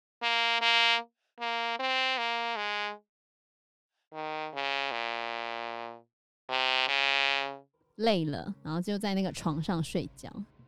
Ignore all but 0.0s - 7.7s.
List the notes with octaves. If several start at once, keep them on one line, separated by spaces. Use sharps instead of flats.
A#3
A#3
A#3
C4
A#3
G#3
D#3
C#3
A#2
C3
C#3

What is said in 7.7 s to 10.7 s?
累了，然后就在那个床上睡觉，